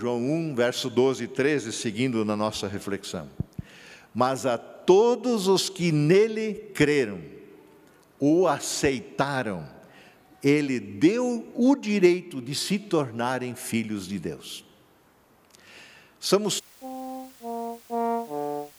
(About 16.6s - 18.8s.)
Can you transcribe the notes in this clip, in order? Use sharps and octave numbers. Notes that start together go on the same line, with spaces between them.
C4
A#3
A#3
D3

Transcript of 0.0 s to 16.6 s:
João 1, verso 12 e 13, seguindo na nossa reflexão. Mas a todos os que nele creram, o aceitaram, ele deu o direito de se tornarem filhos de Deus. Somos